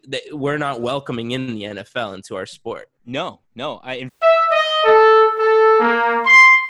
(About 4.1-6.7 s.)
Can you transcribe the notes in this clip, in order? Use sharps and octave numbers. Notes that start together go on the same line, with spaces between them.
E5
D#5
A4
A4
A#3
C6